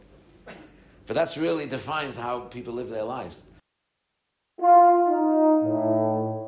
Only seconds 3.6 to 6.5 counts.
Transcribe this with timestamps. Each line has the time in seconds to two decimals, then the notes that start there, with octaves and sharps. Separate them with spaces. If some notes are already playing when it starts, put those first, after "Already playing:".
4.61 F4
5.09 D#4
5.64 A2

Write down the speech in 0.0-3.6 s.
but that's really defines how people live their lives.